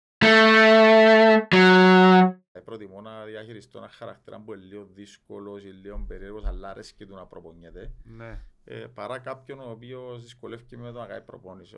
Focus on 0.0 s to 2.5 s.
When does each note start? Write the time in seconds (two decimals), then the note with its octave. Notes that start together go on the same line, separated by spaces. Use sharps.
0.23 A3
1.53 F#3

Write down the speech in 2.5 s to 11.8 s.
Ε, προτιμώ να διαχειριστώ ένα χαρακτήρα που είναι λίγο δύσκολος ή λίγο περίεργος, αλλά αρέσει και του να προπονιέται. Ναι. Ε, παρά κάποιον ο οποίος δυσκολεύει με το να κάνει προπόνηση.